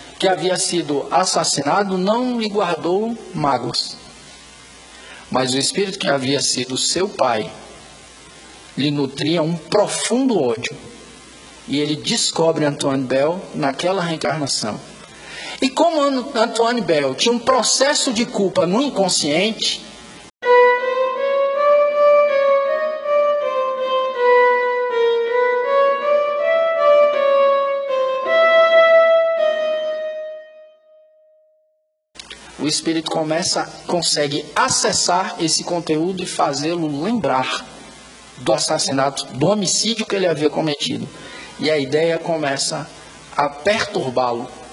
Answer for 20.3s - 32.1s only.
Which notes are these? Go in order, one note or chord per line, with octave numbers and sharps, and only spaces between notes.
B4
C5
C#5
D5
D5
C#5
D#5
D5
C5
C5
B4
A#4
B4
C#5
D5
E5
D5
C#5
C5
E5
D#5